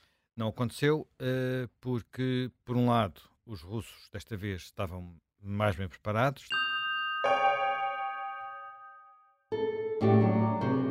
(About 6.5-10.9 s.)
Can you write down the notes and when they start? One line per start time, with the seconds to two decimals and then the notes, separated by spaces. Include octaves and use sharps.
6.51 D#6 G6 F7
7.24 C#5 G5
9.52 A4
10.01 A2 D4 F#4 G4
10.21 F#3 D4
10.61 C3 F#4 G#4 C5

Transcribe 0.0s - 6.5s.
Não aconteceu uh, porque, por um lado, os russos desta vez estavam mais bem preparados,